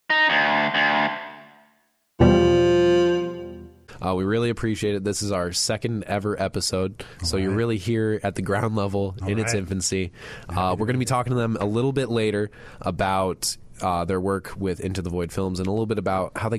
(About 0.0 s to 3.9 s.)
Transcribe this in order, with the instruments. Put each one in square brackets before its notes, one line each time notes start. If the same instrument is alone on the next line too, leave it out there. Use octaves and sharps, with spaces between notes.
[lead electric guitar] D#4
D2
D2
[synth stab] E2 B2 G3 [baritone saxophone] F3